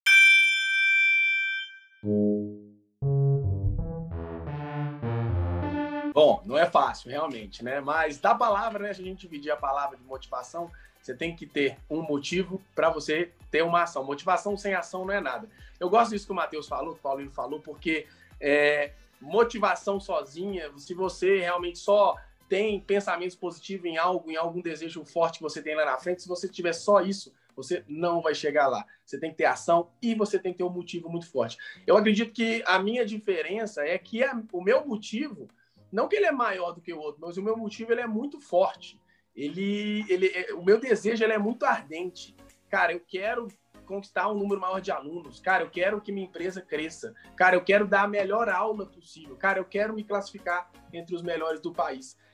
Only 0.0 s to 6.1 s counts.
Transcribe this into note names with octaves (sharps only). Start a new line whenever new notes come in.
G6 D7 G7
G#2
C#3
G2
E1
E3
E2
D3
A#2
F2
D4